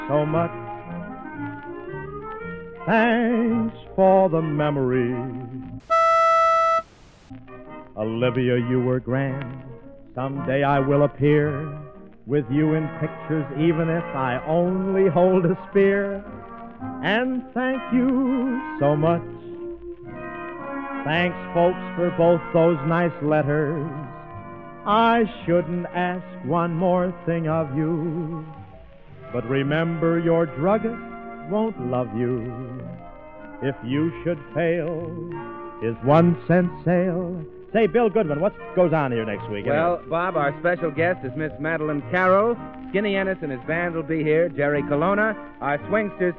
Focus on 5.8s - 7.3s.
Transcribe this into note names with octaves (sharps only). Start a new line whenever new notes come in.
E5